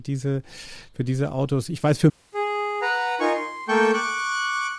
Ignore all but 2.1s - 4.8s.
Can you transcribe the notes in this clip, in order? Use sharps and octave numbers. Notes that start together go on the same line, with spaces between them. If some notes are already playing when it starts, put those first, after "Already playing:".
G#4
B4 F#5 A#5
D#4 F4 A#4 G#5 C#6
C6
A3 A#3 A4 G5 C#6 G6
C#6 D6 F#6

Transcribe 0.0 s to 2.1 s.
diese, für diese Autos. Ich weiß, für